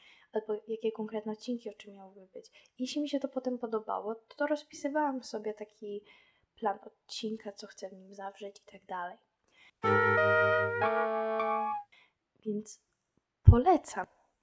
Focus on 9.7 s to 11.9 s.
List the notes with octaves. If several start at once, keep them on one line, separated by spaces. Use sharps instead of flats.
G#2 G4 A4 A#4
D#5
A3 G#5 C#6 D6
G#5 C#6 D6